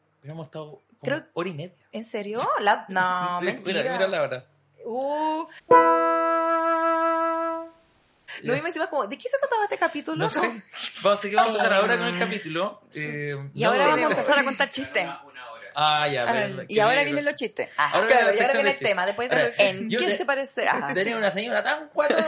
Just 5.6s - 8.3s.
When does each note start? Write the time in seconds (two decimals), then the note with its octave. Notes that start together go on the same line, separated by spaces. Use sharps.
5.71 E4 B4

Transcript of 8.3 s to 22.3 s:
no, y me decías como, ¿de qué se trataba este capítulo? No sé. Vamos, así que vamos a empezar ahora con el capítulo. eh, Y no, ahora vamos a empezar a contar chistes. Ah, ya. Ay, pero- Y ahora vienen los chistes. Ah, Ahora Claro, y ahora viene de el chistes. tema, después de Ahora, ¿En quién te- se parece? Ah. Tenía una señora tan.